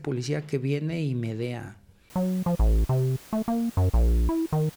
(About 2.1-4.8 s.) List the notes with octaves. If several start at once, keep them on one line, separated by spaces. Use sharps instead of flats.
F#3
F3
A1
C3
A3
A#3
F#2
A#1
E4
D#3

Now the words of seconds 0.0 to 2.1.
policía que viene y medea